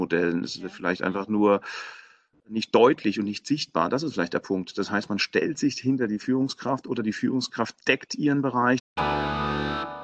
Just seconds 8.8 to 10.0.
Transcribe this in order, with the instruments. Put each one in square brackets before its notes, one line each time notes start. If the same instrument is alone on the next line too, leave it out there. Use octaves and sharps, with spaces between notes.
[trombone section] D2 [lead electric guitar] E3 A3 [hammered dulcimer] B3 D4 A#4 [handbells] G#5 B5